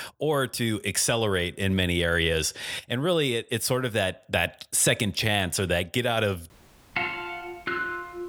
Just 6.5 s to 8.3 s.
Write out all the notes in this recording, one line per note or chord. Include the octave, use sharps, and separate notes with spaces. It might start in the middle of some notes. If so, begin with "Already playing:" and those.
F4 F5 F#5 A5
F4 E6 F#6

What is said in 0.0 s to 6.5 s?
or to accelerate in many areas. And really, it, it's sort of that that second chance or that get out of